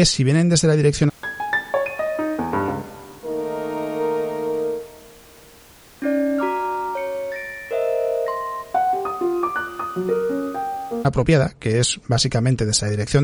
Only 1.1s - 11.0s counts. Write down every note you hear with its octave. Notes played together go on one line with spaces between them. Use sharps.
G#6
G#5
A6
C#5
D#7
D#5
D#4
E2
G2
C#2
D#3 A3 A#3 D#4 A#4
C#4 D#4 D5
F#4 A#5 D6 F6
C#5 C#7
A6 A#6 D7
A#4 C5 D#5 E5
C6 A#6
F#5
G4
D#6
F4
D6
F#6
D#6
F#3
A#4
C#4
G5
A#3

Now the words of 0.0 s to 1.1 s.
si vienen desde la dirección